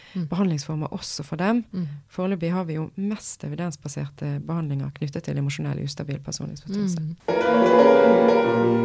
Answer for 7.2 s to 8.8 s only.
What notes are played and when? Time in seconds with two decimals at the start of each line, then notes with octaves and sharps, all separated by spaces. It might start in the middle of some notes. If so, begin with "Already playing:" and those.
7.28 E3 A#4
7.41 B4
7.45 A#3
7.53 C#5
7.62 G3 B4
7.73 G#4
7.79 C#4 A#4
7.95 A#3
8.11 G3
8.28 G3 A#4
8.44 A#2
8.61 G3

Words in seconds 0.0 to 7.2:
behandlingsformer også for dem. Foreløpig har vi jo mest evidensbaserte behandlinger knyttet til emosjonell ustabil personlighetsforstyrrelse.